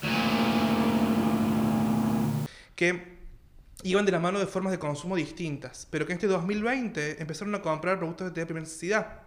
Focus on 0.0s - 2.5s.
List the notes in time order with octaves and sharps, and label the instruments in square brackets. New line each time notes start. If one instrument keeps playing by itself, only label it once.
[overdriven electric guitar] D2 A#2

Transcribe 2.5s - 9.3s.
que iban de la mano de formas de consumo distintas, pero que en este 2020 empezaron a comprar productos de primera necesidad,